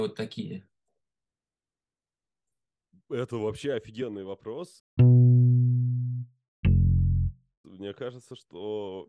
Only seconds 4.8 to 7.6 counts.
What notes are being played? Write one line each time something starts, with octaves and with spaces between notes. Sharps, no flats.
B2
F1